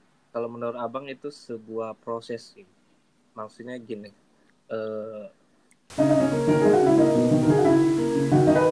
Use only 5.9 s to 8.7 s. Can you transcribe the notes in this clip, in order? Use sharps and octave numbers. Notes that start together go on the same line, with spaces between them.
C#3 D#4
D#4
C#3
C#4
A#3
D#3 A#4
G#3 G#4
F#4
C#3 E4
A#3 D#4
B2
D#3
A#4
D#3 G#4
F#4
C#3 E4
C#3
A#3
C#3
D#3 F#4
D#3 D#4
B4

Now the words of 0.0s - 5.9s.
Kalau menurut abang itu sebuah proses sih. Maksudnya gini eh,